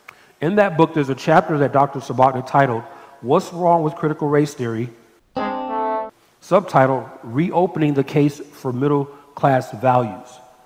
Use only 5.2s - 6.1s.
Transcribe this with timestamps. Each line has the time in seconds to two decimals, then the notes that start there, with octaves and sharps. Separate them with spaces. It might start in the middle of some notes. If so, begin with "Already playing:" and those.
5.37 G#3 C4 D4
5.69 A3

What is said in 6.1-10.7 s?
subtitled, Reopening the Case for Middle Class Values.